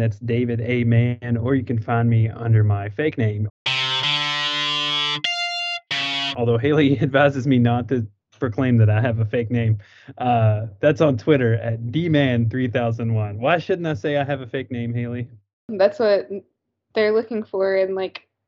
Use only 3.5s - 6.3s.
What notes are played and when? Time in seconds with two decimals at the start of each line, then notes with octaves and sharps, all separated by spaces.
3.67 C3
4.04 D3
5.25 F5
5.91 C#3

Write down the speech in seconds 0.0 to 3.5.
That's David A. Mann, or you can find me under my fake name.